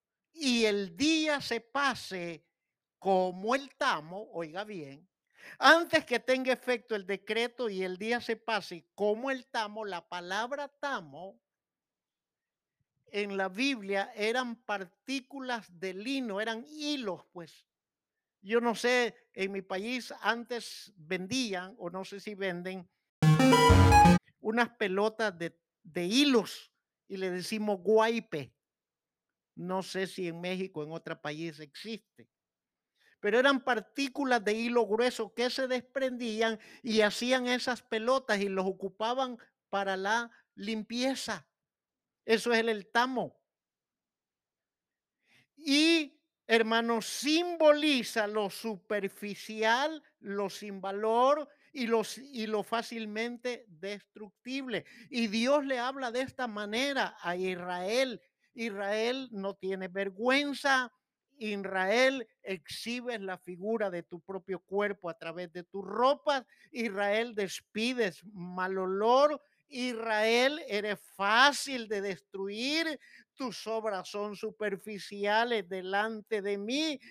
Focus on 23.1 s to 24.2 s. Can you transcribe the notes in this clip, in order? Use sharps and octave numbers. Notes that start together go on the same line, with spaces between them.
D#3
C4
A#4 B5
C2 F#2
G#5
F3